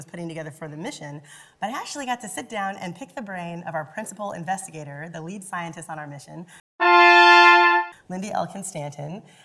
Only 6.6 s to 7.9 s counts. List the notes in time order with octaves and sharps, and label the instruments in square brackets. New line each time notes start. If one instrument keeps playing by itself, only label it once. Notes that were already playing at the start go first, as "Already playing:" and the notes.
[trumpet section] F4 A5